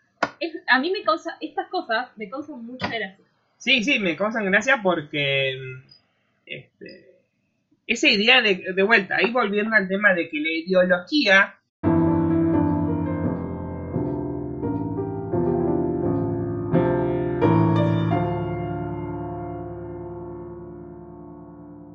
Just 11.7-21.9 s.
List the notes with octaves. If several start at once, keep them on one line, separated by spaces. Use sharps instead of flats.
G1 F2 E3 E4
D4
E4
G1 F2 E3 D4
E4
A#4
C5
F1 F2 C3
D2 C3 F3
A1 G2 E3 A#4
G4
E2 C3 F3 F4
G4
F4
E4
D4
A1 G2 D3 F3
D2 C3 F3
A#1 A2 E3 A#4
D5
D2 D3 F3 F5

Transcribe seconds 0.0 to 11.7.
es- a mí me causa, estas cosas me causan mucha gracia. Sí, sí, me causan gracia porque este, esa idea de, de vuelta, ahí volviendo al tema de que la ideología